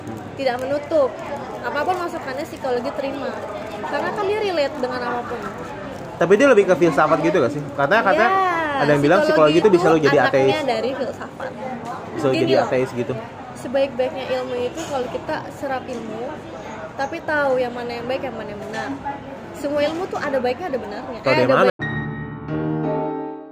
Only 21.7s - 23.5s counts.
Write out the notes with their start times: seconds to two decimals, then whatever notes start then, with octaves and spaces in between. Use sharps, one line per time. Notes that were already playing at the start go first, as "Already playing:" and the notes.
21.79 D#1 D2 D3 A#6
22.48 D#2 D#3
22.83 C#4 D#4 G4 A4 D#5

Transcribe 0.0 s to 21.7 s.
Tidak menutup. Apa pun masukannya psikologi terima. Karena kan dia relate dengan apa pun. Tapi dia lebih ke filsafat gitu gak sih? Katanya katanya Ya, ada yang bilang psikologi itu bisa lo jadi ateis, dari filsafat. Bisa lo jadi loh. ateis gitu. sebaik-baiknya ilmu itu kalau kita serap ilmu tapi tahu yang mana yang baik yang mana yang benar semua ilmu tuh ada baiknya ada benarnya Tahu eh, ada mana?